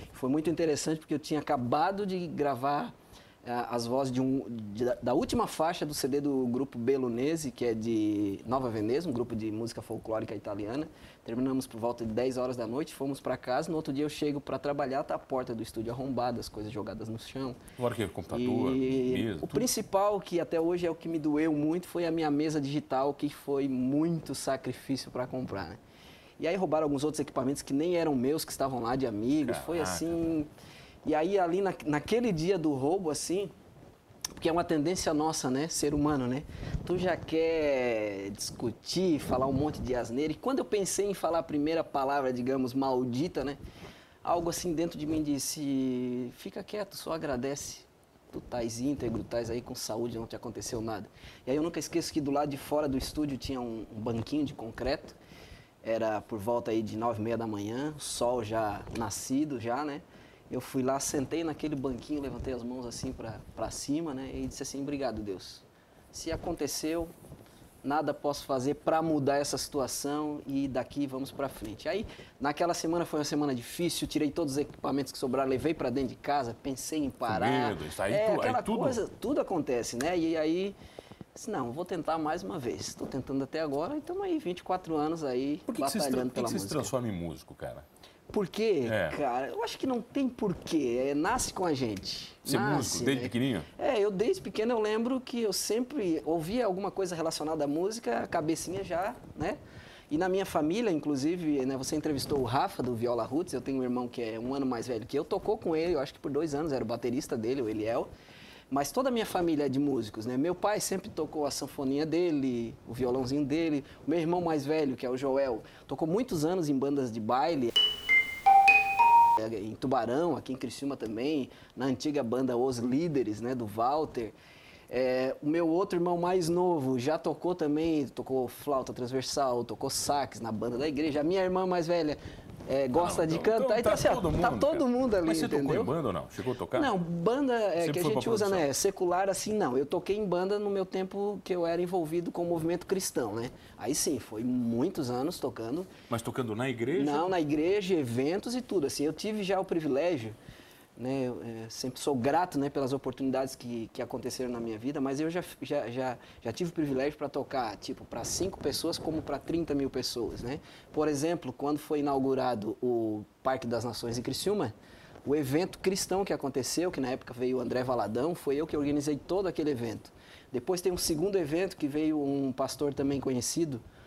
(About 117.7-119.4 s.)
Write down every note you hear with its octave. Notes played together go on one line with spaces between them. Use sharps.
F#7
C7
G5
D#7
A#5